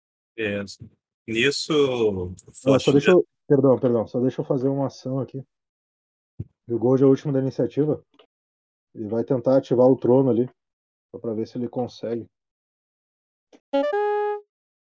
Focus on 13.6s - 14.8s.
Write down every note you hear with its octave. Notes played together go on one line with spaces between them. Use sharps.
C#4
D5
G#4